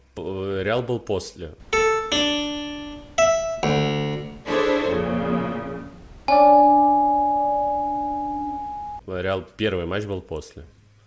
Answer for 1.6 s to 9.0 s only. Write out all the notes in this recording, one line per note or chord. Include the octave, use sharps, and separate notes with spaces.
A4
D4
E5
D2
D4 E4 G#4 A4 C5 C#5
F2 A#2 C#3
C#4 D4 D5 G#5